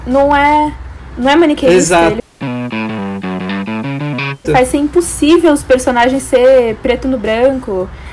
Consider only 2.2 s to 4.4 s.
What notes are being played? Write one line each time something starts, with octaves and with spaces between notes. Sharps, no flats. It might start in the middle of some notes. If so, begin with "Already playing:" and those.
C#3
B2
A2
A2
G2
F#2
F#2
G2
A2
C#3
D3
B2
C#3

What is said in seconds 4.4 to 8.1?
ele faz ser impossível os personagens ser preto no branco.